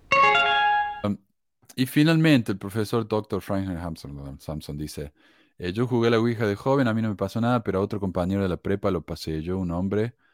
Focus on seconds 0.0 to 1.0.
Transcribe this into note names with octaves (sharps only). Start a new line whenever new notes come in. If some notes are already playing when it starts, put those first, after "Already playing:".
C#5
G#4
F5
G#5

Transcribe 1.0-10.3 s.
y finalmente, el profesor Dr. Frank Samson dice, eh, yo jugué la Ouija de joven, a mí no me pasó nada, pero a otro compañero de la prepa lo pasé yo, un hombre,